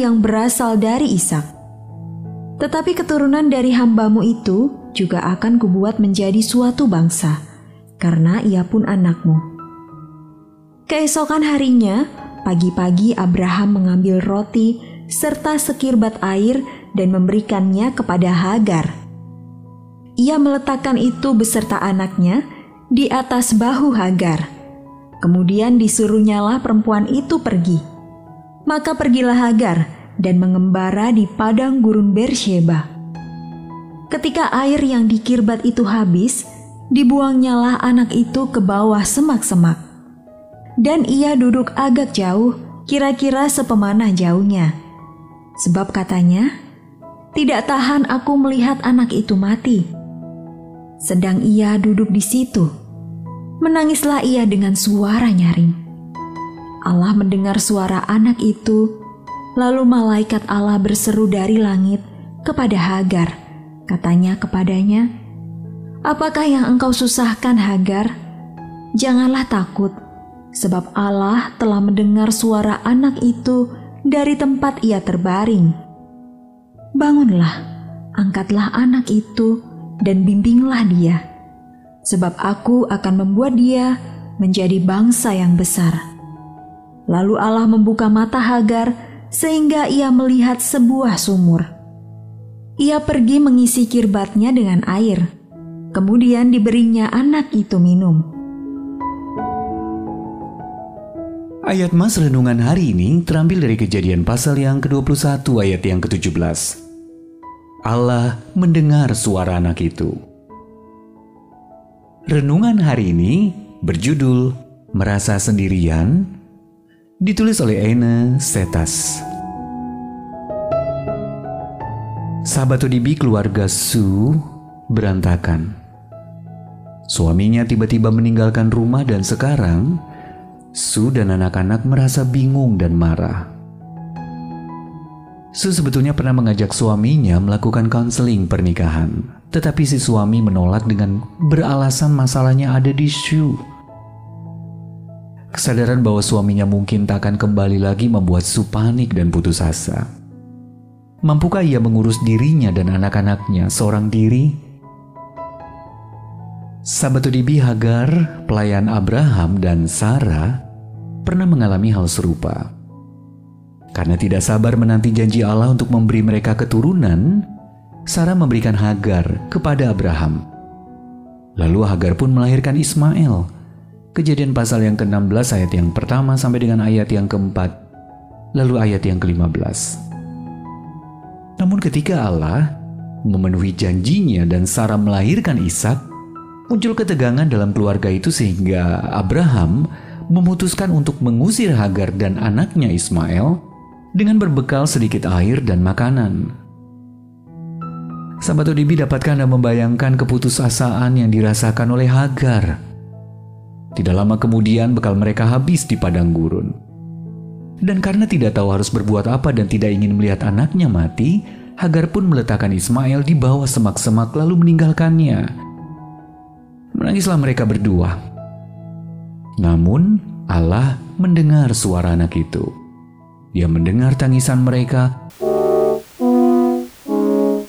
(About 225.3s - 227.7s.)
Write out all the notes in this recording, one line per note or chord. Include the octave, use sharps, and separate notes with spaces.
D2 A3 F#4 G4 A4 D#5
B3 F4
G#3 C#4 D#4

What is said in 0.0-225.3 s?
yang berasal dari Ishak. Tetapi keturunan dari hambamu itu juga akan kubuat menjadi suatu bangsa, karena ia pun anakmu. Keesokan harinya, pagi-pagi Abraham mengambil roti serta sekirbat air dan memberikannya kepada Hagar ia meletakkan itu beserta anaknya di atas bahu Hagar. Kemudian disuruhnyalah perempuan itu pergi. Maka pergilah Hagar dan mengembara di padang gurun Bersheba. Ketika air yang dikirbat itu habis, dibuangnyalah anak itu ke bawah semak-semak. Dan ia duduk agak jauh, kira-kira sepemanah jauhnya. Sebab katanya, tidak tahan aku melihat anak itu mati sedang ia duduk di situ, menangislah ia dengan suara nyaring. Allah mendengar suara anak itu, lalu malaikat Allah berseru dari langit kepada Hagar. Katanya kepadanya, "Apakah yang engkau susahkan, Hagar? Janganlah takut, sebab Allah telah mendengar suara anak itu dari tempat ia terbaring. Bangunlah, angkatlah anak itu." Dan bimbinglah dia, sebab aku akan membuat dia menjadi bangsa yang besar. Lalu Allah membuka mata Hagar sehingga ia melihat sebuah sumur. Ia pergi mengisi kirbatnya dengan air, kemudian diberinya anak itu minum. Ayat Mas Renungan hari ini terambil dari kejadian pasal yang ke-21 ayat yang ke-17. Allah mendengar suara anak itu. Renungan hari ini berjudul Merasa Sendirian, ditulis oleh Aina Setas. Sahabat ODB keluarga Su berantakan. Suaminya tiba-tiba meninggalkan rumah dan sekarang Su dan anak-anak merasa bingung dan marah. Su sebetulnya pernah mengajak suaminya melakukan konseling pernikahan, tetapi si suami menolak dengan beralasan masalahnya ada di Su. Kesadaran bahwa suaminya mungkin tak akan kembali lagi membuat Su panik dan putus asa. Mampukah ia mengurus dirinya dan anak-anaknya seorang diri? Sahabat Udibi Hagar, pelayan Abraham dan Sarah pernah mengalami hal serupa. Karena tidak sabar menanti janji Allah untuk memberi mereka keturunan, Sarah memberikan Hagar kepada Abraham. Lalu Hagar pun melahirkan Ismail. Kejadian pasal yang ke-16 ayat yang pertama sampai dengan ayat yang keempat, lalu ayat yang ke-15. Namun ketika Allah memenuhi janjinya dan Sarah melahirkan Ishak, muncul ketegangan dalam keluarga itu sehingga Abraham memutuskan untuk mengusir Hagar dan anaknya Ismail dengan berbekal sedikit air dan makanan. Sahabat ODB dapatkah Anda membayangkan keputusasaan yang dirasakan oleh Hagar? Tidak lama kemudian bekal mereka habis di padang gurun. Dan karena tidak tahu harus berbuat apa dan tidak ingin melihat anaknya mati, Hagar pun meletakkan Ismail di bawah semak-semak lalu meninggalkannya. Menangislah mereka berdua. Namun Allah mendengar suara anak itu. Dia mendengar tangisan mereka,